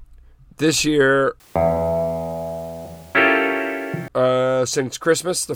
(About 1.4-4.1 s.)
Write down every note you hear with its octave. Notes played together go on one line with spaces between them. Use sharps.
E2
C#4 E4 F4 G4 A4 A#4